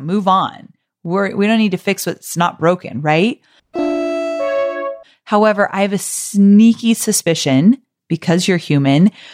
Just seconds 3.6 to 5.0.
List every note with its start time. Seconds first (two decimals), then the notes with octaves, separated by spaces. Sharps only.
3.75 D4 F4 E5
4.39 C#5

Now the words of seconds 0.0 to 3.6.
Move on. We're, we don't need to fix what's not broken, right?